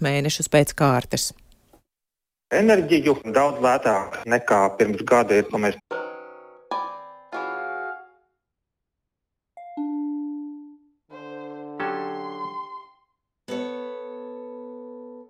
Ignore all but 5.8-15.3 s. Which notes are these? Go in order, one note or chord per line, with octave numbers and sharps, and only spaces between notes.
D#3 F#3 C#4 B4 C5
C4 D5 G#5 B5
E3 C#4 F4 F#4 G#4 F5
F5
D4
D3 C5
F#3 C#4 G4 A4 C6
B3 A4 C#5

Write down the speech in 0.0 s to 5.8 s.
mēnešus pēc kārtas enerģiju daudz lētāk nekā pirms gada ir, ko mēs